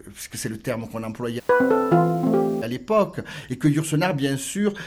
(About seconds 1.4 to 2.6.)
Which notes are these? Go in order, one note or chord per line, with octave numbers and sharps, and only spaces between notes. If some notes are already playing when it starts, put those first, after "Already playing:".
B4
C4
A4
E3 F4
A3 C4
G4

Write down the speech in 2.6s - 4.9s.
à l'époque, et que Yourcenar, bien sûr,